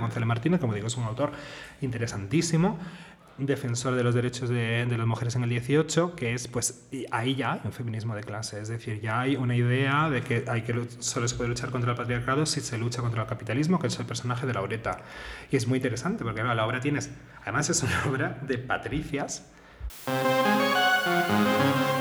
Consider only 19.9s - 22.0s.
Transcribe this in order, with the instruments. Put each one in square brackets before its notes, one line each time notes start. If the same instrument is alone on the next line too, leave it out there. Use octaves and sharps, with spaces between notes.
[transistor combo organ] C3
C4
G#3
C#5
F#5
F3
G#2
C4
C#3
C4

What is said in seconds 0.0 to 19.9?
Gonzalo Martínez, como digo, es un autor interesantísimo defensor de los derechos de, de las mujeres en el 18, que es pues ahí ya el feminismo de clase, es decir, ya hay una idea de que hay que solo se puede luchar contra el patriarcado si se lucha contra el capitalismo, que es el personaje de Laureta. Y es muy interesante porque claro, la obra tienes, además es una obra de patricias,